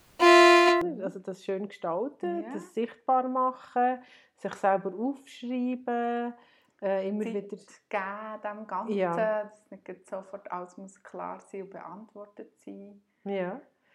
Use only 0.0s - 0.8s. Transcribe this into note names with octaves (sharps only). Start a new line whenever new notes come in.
F4 E5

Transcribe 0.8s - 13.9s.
Mhm. Also das schön gestalten, Ja. das sichtbar machen, sich selber aufschreiben, äh, immer Zeit wieder... geben dem Ganzen, Ja. dass nicht sofort alles muss klar sein und beantwortet sein. Ja.